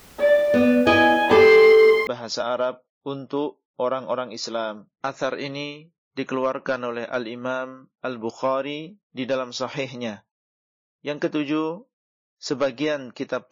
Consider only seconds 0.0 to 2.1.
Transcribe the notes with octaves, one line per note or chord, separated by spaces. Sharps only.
D5
B3
E4 D#5 G#5
G4 A4 C6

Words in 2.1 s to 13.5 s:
bahasa Arab untuk orang-orang Islam. Athar ini dikeluarkan oleh Al-Imam Al-Bukhari di dalam sahihnya. Yang ketujuh, sebagian kitab